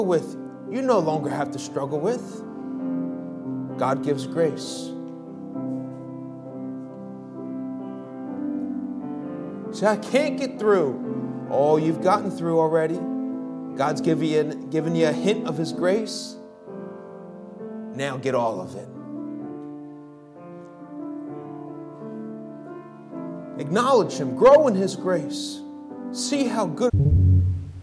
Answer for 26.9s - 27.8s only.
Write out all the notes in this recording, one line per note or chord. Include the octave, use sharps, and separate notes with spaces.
G2
C#3
D3
E2
F#2